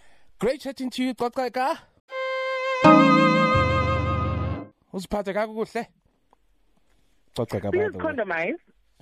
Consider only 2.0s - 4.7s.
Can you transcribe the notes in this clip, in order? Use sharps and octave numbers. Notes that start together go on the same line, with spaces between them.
C5
E3 G3 A3 C#4 D#4 D#6
E2 G#2 C3